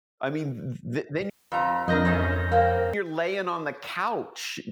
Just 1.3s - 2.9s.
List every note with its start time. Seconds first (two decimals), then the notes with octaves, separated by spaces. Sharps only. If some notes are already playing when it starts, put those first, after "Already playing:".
1.52 F2 A#5
1.88 F2 D4 A#4 D#5 G6 A#6
2.05 G#2 A3 C#4
2.52 A#3 C4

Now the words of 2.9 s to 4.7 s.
you're laying on the couch